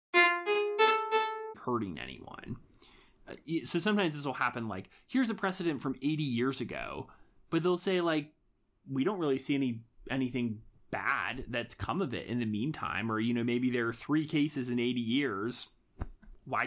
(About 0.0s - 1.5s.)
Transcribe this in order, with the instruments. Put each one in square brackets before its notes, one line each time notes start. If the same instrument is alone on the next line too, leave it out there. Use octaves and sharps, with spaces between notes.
[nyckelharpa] F4
G#4
A4
A4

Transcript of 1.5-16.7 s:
hurting anyone? Uh, so sometimes this will happen, like, here's a precedent from 80 years ago, but they'll say, like, we don't really see any anything bad that's come of it in the meantime or you know maybe there are three cases in 80 years why